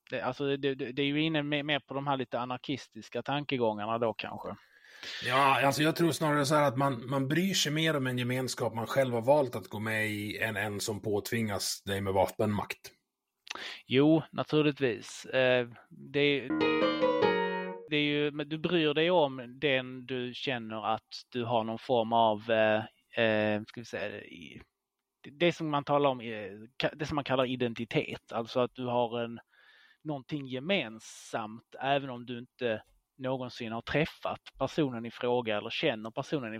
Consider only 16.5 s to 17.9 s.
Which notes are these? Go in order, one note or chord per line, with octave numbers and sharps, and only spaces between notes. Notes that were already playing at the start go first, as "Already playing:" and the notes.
Already playing: D#2
G#4 A#4
D#2 C5 D5
B4 C#5
F#3 G#4 A#4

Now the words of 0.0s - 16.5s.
det, alltså det, det, är ju inne mer på de här lite anarkistiska tankegångarna då kanske. Ja, alltså jag tror snarare så här att man, man bryr sig mer om en gemenskap man själv har valt att gå med i än en som påtvingas dig med vapenmakt. Jo, naturligtvis. Eh, det,